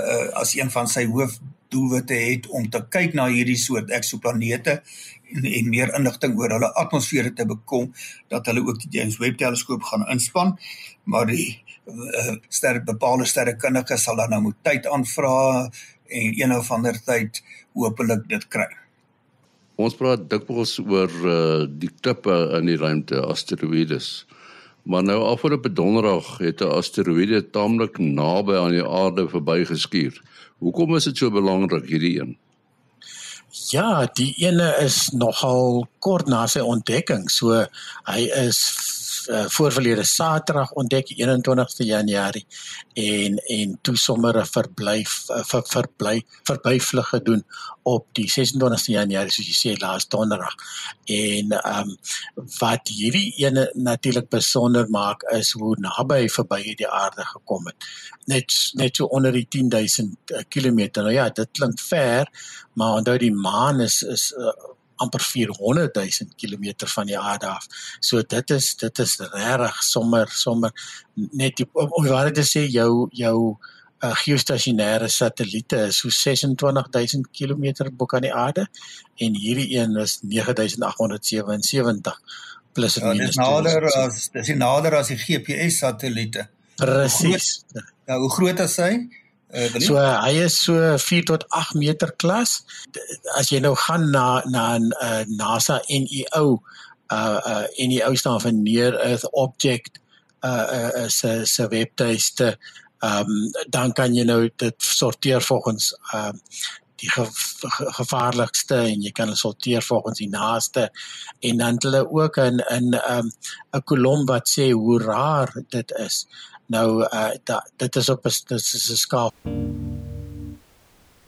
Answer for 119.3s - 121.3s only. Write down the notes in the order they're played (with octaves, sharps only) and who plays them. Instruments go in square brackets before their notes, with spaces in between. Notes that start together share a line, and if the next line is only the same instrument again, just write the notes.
[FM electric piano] D2 G2 C#3 A#3 D4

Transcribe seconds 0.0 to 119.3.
uh, as een van sy hoofdoelwitte het om te kyk na hierdie soort eksoplanete en, en meer inligting oor hulle atmosfere te bekom dat hulle ook die James Webb teleskoop gaan inspann maar die uh, ster bepaalde sterrekundiges sal dan nou moet tyd aanvra en een of ander tyd hopelik dit kry. Ons praat dikwels oor uh, die klippe in die ruimte, asteroïdes. Maar nou afgelope donderdag het 'n asteroïde taamlik naby aan die aarde verbygeskuur. Hoekom is dit so belangrik hierdie een? Ja, die ene is nogal kort na sy ontdekking. So hy is uh, voorverlede Saterdag ontdek 21ste Januarie en en toe sommer 'n verblyf uh, ver, verbly verbyvlug gedoen op die 26ste Januarie soos jy sê laas donderdag. En ehm um, wat hierdie ene natuurlik besonder maak is hoe naby verby die aarde gekom het. Net net so onder die 10000 km. Nou ja, dit klink ver, maar onthou die maan is is uh, amper 400 000 km van die aarde af. So dit is dit is regtig sommer sommer net die, om, om waar te sê jou jou uh, geostasionêre satelliete is so 26000 km bo kan die aarde en hierdie een is 9877 plus ja, minus. Is nader as dis nader as die GPS satelliete. Presies. Ja, hoe groot is hy? Uh, so uh, hy is so 4 tot 8 meter klas. As jy nou gaan na na 'n uh, NASA NEO uh uh NEO staan vir Near Earth Object uh uh se se webtuiste, ehm um, dan kan jy nou dit sorteer volgens ehm uh, die ge gevaarlikste en jy kan sorteer volgens die naaste en dan hulle ook in in 'n um, 'n kolom wat sê hoe raar dit is. Nou uh da, dit is op 'n dit is 'n skaal